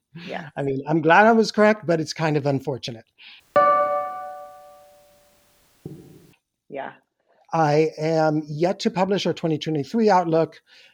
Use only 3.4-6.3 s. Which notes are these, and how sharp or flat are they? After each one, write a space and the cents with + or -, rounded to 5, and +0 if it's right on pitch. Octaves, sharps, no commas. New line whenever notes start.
D5 -10 F#5 +5